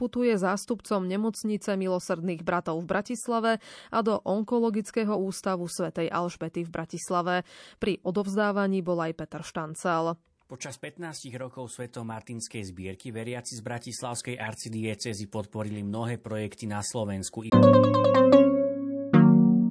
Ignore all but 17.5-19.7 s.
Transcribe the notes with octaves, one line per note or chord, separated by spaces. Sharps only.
A2 F#3 B3 D4 C5
C#5
C5
C#5
C5
C#5
C4 C5
C#4 C#5
D#3 F#3 A#3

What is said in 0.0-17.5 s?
putuje zástupcom nemocnice milosrdných bratov v Bratislave a do onkologického ústavu svätej Alžbety v Bratislave. Pri odovzdávaní bol aj Peter Štancel. Počas 15 rokov Sveto-Martinskej zbierky veriaci z Bratislavskej arcidiecezy podporili mnohé projekty na Slovensku i